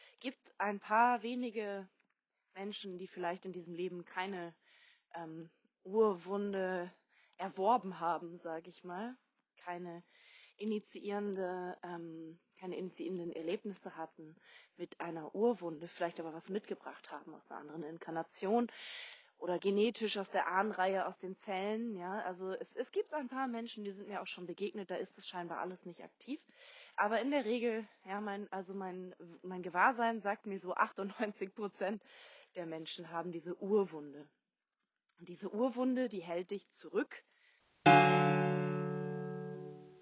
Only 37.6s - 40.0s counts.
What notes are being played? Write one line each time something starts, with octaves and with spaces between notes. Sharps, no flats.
D3 F#3 F5 G#5